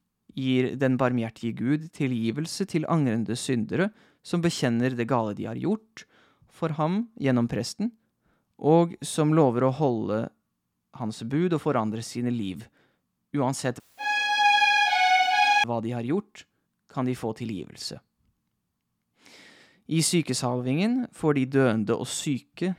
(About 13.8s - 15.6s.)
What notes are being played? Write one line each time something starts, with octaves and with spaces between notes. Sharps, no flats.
G#5
F#5
G#5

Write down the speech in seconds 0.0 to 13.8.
gir den barmhjertige Gud tilgivelse til angrende syndere som bekjenner det gale de har gjort, for ham gjennom presten, og som lover å holde hans bud og forandre sine liv. Uansett